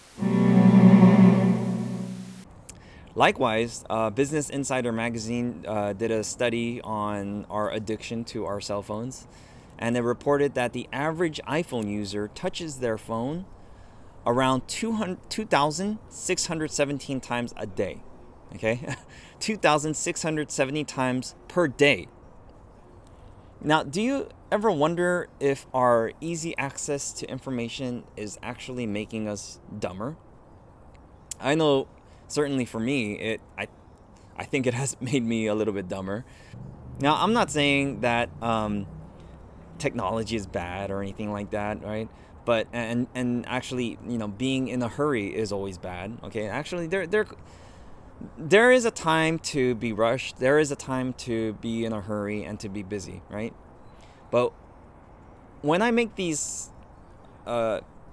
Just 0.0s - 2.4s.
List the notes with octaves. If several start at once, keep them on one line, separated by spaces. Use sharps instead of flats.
B2 F#3 G3 A3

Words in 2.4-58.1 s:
Likewise, uh, Business Insider magazine uh, did a study on our addiction to our cell phones, and it reported that the average iPhone user touches their phone around 2,617 times a day. Okay? 2,670 times per day. Now, do you ever wonder if our easy access to information is actually making us dumber? I know certainly for me, it I I think it has made me a little bit dumber. Now, I'm not saying that um, technology is bad or anything like that, right? But and and actually you know being in a hurry is always bad okay? Actually there there there is a time to be rushed there is a time to be in a hurry and to be busy right? But when i make these uh,